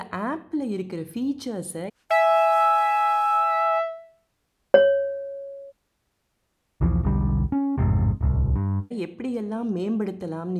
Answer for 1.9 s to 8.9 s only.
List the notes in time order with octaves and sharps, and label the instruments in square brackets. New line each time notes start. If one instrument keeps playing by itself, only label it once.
[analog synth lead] E5 [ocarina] G#5
[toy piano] C#5
[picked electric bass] B1 E2 E3 F3
E1 B1 D3 G3
C#4
A1 F2 G#2 C3
D1 C2
G2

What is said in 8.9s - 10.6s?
எப்படியெல்லாம் மேம்படுத்தலாம்னு